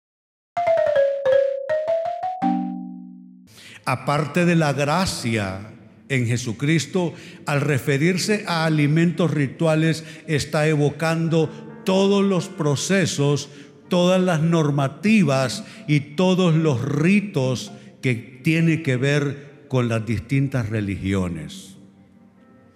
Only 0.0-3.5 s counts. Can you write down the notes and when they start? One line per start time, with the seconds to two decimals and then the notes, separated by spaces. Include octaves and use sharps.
0.57 F5
0.67 E5
0.77 D#5
0.86 D5
0.96 C#5
1.26 C5
1.32 C#5
1.69 D#5
1.88 E5
2.05 F5
2.23 F#5
2.42 F#3 B3 D4 G5